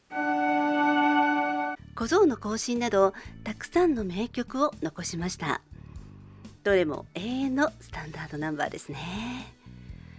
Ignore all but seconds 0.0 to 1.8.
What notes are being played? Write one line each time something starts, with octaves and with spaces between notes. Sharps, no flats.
D4 F#5